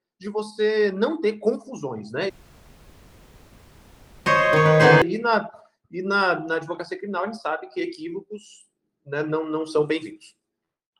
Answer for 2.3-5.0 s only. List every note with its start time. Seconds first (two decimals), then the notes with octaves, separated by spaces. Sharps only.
4.26 C5 C#5 D#5
4.53 D#3 C#5
4.66 B4
4.80 D3 E3 B3 D#4 G#4 C5